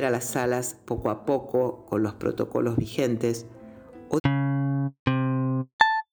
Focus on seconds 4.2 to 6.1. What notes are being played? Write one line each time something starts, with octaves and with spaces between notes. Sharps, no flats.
C#3
C3
A5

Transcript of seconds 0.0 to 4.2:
a las salas poco a poco con los protocolos vigentes, o